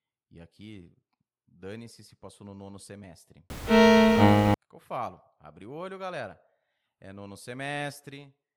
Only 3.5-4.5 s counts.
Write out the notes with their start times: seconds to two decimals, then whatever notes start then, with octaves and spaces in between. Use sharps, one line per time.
3.68 A3 A#4
4.19 G#2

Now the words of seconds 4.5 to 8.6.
O que eu falo? Abre o olho, galera. É nono semestre,